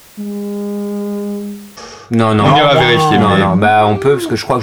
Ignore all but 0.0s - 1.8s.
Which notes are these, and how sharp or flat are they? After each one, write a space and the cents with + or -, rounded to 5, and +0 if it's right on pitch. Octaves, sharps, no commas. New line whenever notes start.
G#3 -30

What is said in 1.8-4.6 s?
Non, non. On ira Non, vérifier, Non, mais- non, bah on peut, parce que je crois que